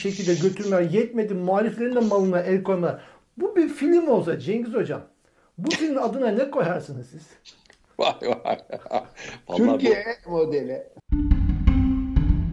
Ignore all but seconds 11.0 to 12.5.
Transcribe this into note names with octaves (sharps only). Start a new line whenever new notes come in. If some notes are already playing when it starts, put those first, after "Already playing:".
D4
C4
B3
C4
D3
E3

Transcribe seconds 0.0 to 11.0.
şekilde götürmeler, yetmedi muhaliflerin de malına el koymalar. Bu bir film olsa Cengiz Hocam, bu filmin adına ne koyarsınız siz? Vay vay. Vallahi Türkiye modeli.